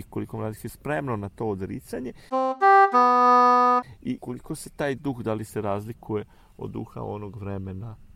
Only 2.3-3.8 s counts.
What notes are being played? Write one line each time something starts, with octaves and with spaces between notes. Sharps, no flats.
C4
G4
B3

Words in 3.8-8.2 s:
i koliko se taj duh, da li se razlikuje od duha onog vremena